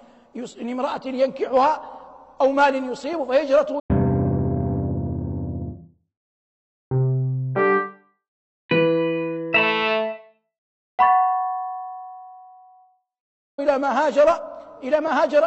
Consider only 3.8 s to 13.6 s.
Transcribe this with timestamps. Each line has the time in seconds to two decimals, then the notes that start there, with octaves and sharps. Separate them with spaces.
3.90 E2 G2 C3
6.91 C3
7.56 D3 G3 G4
8.71 E3 B4
9.54 A3 E5 A#5 B5
10.99 F#5 B5 C#6 A6